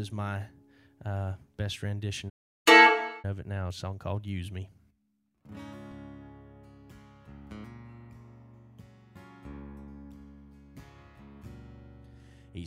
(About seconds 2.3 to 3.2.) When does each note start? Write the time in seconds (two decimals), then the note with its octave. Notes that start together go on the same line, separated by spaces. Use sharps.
2.67 A#3 E4 A4